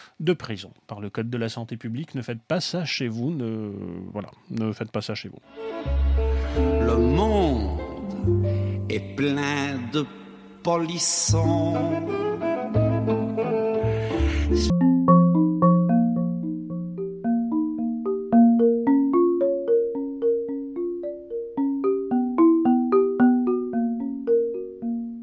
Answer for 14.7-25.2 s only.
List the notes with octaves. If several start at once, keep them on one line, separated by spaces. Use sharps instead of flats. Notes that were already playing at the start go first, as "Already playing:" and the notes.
Already playing: F3
C4
F3
D#4
F3
A#3
F3
D#4
F3
G4
A#3
D#4
A#3
G4
A#3
A#4
C#4
F4
C#5
A#4
C#4
A#4
C#4
F4
D5
A#4
C#4
G4
B3
E4
B3
G4
B3
F#4
A#3
C#4
A#4
F#4
A#3